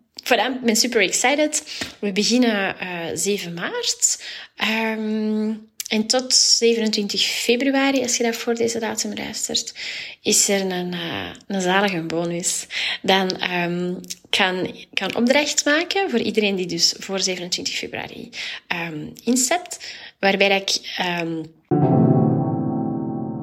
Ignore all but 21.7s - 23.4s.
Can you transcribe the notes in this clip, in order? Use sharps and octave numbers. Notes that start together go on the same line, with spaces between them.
D3 F3
C3 E3
A2 C3
B2 D3
A2 C3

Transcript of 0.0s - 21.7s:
voilà, ik ben super excited. We beginnen uh, 7 maart. Um, en tot 27 februari, als je dat voor deze datum luistert, is er een, uh, een zalige bonus. Dan um, kan, kan opdracht maken voor iedereen die dus voor 27 februari um, inzet. Waarbij ik um,